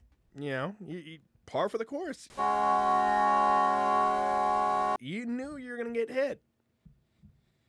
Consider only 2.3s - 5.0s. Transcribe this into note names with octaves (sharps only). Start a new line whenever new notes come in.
G#3 C#4 F#4 C#5